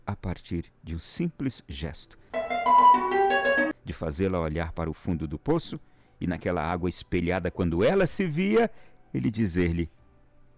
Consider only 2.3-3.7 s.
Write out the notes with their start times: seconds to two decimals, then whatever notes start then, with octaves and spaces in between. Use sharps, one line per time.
2.34 E5
2.50 F5
2.66 B5
2.78 B5
2.94 F#4
3.11 G4
3.30 C#5
3.45 C#5
3.57 D#4